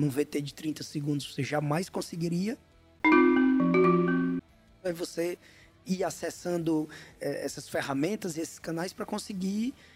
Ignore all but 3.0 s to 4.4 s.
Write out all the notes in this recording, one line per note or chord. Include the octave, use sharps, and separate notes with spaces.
D#4
C4 F4
C4
F3
F#4
F3 F4
C4